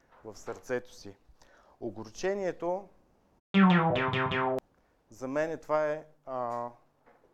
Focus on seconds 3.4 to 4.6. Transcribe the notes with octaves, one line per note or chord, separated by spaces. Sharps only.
G3
F#3
F3
E3
B2
C3
C3
C3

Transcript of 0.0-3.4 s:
в сърцето си. Огорчението,